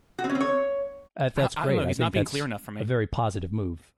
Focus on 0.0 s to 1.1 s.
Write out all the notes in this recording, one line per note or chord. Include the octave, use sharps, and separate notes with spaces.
F#4
C4
C#4
C4
C#5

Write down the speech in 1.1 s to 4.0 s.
Uh, that's I- I don't great. know. He's think not being clear enough for me. A very positive move.